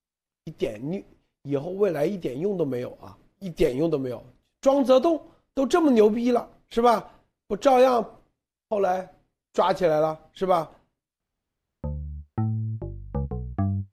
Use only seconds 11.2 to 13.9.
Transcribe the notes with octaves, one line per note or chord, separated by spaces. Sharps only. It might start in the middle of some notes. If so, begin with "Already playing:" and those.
D2
A2
G1
C#2
B1
G2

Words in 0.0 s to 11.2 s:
一点你以后未来一点用都没有啊，一点用都没有。庄则栋都这么牛逼了，是吧？不照样后来抓起来了，是吧？